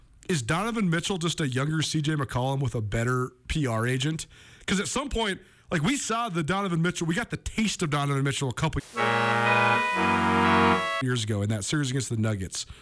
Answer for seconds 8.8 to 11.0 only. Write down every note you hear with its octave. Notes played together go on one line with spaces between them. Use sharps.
A#2 G#3 C#5 E5
B4 D#5
F#2 E3 A#3
C#5 E5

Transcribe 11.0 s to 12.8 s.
years ago in that series against the Nuggets